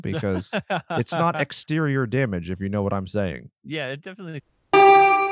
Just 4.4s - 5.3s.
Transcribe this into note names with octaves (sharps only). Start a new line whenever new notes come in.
G4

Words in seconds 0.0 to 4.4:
because it's not exterior damage if you know what I'm saying. yeah, it definitely